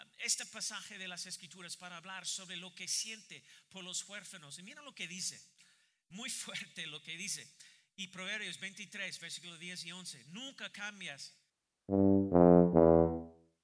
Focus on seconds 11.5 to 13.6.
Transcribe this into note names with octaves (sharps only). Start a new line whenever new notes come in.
G2
F2
E2